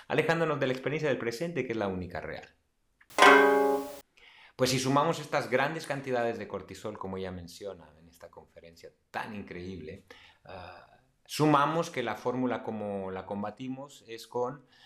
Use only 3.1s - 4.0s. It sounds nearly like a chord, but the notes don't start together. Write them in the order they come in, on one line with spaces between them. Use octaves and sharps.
G#3 G3 C#3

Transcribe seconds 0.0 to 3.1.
Alejándonos de la experiencia del presente, que es la única real.